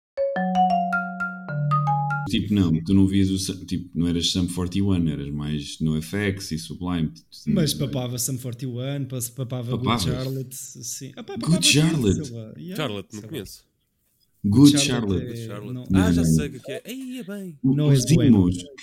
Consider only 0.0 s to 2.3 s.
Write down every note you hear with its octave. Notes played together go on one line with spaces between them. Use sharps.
C#5
F#3
F#5
F5
F6
F6
D3
D#6
G#5
F6